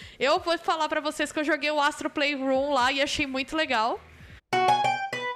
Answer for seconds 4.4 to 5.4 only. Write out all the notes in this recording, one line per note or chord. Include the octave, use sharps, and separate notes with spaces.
F#4
G#5
G5
B4